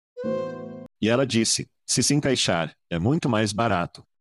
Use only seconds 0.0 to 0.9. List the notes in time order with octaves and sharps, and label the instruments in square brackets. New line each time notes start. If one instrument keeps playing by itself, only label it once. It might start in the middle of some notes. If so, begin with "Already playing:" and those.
[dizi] B4
[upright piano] A2 E3 B3 F#4 [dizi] C5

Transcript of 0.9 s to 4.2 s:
E ela disse: se se encaixar, é muito mais barato.